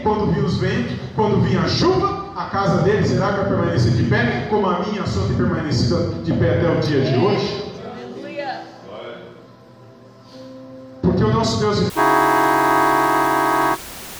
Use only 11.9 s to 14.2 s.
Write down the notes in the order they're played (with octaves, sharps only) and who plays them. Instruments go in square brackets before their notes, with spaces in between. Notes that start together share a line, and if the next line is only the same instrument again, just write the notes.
[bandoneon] C#3 D#4 E4 F#4 G#4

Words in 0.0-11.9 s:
quando vir os ventos, quando vir a chuva, a casa dele será que vai permanecer de pé, como a minha, a sua tem permanecido de pé até o dia de hoje? Porque o nosso Deus e